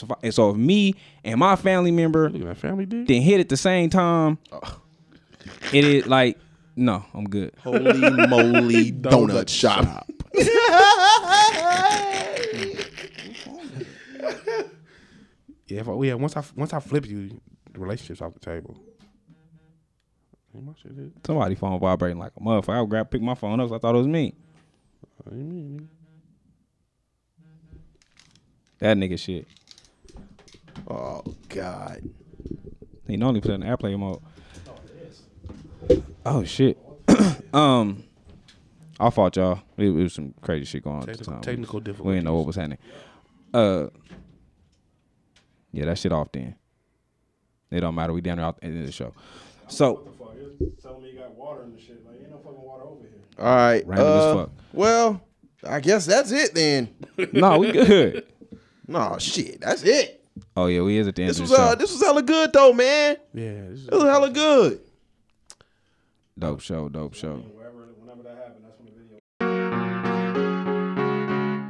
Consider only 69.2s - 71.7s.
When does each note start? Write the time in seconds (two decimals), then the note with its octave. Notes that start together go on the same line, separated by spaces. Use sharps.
69.40 F#3 A#3 F#4 A#4
69.72 A#2 F#3 A#3
70.03 A#2 F#3 A#3
70.35 F#3 C#4 G#4
70.66 F#3 C#4 G#4
70.96 C#3 G#3 F#4
71.28 C#3 G#3 F#4